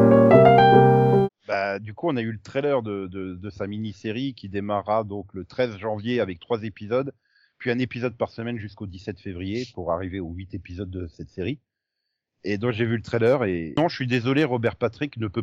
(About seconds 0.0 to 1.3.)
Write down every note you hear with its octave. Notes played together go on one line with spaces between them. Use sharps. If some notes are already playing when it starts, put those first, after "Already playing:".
Already playing: A#2 G3 A#3 C#4
C#5
C3 G3 A#3 E5
F5
G5
C3 G3 A#3
G3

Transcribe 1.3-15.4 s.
Bah, du coup, on a eu le trailer de, de, de sa mini-série qui démarrera donc le 13 janvier avec trois épisodes, puis un épisode par semaine jusqu'au 17 février pour arriver aux huit épisodes de cette série. Et donc j'ai vu le trailer et non, je suis désolé, Robert Patrick ne peut